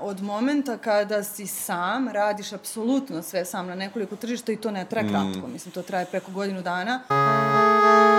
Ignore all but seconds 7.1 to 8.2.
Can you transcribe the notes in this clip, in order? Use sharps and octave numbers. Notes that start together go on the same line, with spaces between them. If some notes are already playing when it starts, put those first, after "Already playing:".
Already playing: C#3 G#4
A3
A3
A3